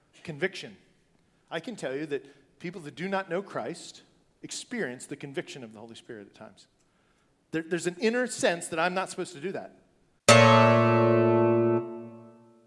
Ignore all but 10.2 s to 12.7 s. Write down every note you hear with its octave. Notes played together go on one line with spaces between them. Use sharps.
A#2 A3 C#5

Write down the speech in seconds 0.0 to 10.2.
Conviction. I can tell you that people that do not know Christ experience the conviction of the Holy Spirit at times. There, there's an inner sense that I'm not supposed to do that.